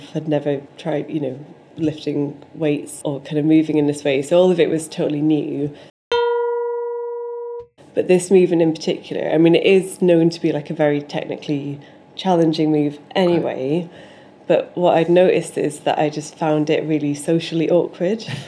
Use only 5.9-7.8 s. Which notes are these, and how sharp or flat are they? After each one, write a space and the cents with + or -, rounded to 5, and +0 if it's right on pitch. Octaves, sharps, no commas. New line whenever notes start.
A#4 +30 B5 -25